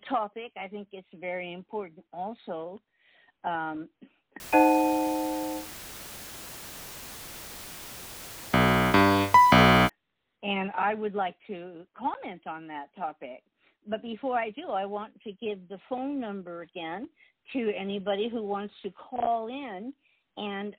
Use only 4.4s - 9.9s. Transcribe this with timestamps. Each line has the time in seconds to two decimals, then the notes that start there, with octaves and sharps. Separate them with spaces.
4.52 D#4 C5 D#5 F#5 A5 D#7
8.54 B1
8.94 G2
9.34 B5
9.52 B1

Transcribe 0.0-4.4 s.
topic. I think it's very important also. Um,